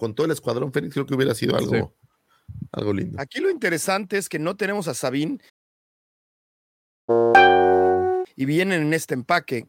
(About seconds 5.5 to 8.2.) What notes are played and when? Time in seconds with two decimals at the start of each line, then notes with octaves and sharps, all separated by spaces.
7.09 A#2
7.35 F#2 F#4 G5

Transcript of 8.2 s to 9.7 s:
y vienen en este empaque,